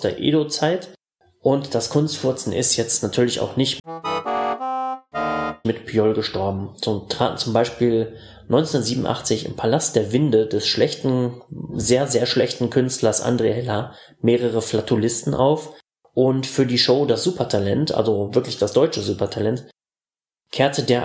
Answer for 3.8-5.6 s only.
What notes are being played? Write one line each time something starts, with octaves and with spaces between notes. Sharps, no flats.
E3
G2 E3 A4 B5 D#6
A#3 D4 F#4 G#4
C4
D#2 D3 D#5 F5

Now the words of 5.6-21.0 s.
mit Piol gestorben. So traten zum Beispiel 1987 im Palast der Winde des schlechten, sehr, sehr schlechten Künstlers André Heller mehrere Flatulisten auf. Und für die Show Das Supertalent, also wirklich das deutsche Supertalent, kehrte der